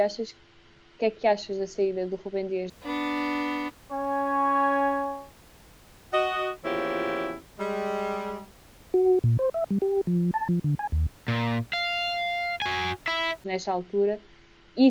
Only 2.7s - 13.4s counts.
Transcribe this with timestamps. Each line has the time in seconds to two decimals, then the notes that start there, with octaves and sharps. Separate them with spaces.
2.83 B3 D4
3.92 C#4 C#5 G#5
6.13 F#4 D#5
6.64 E2 A#2 F3 C#4 E4 G4
7.59 G3 G#3
8.94 F#4
9.24 A#2
9.39 C5
9.54 E5
9.70 G3
9.82 G4
10.07 F3
10.34 A5
10.49 F3
10.64 D3
10.79 G#5
10.92 D#2
11.28 A#2
11.73 F5
12.62 F#4 G#5
13.08 E4 E5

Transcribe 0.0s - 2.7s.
Achas que é que achas da saída do Rubem Dias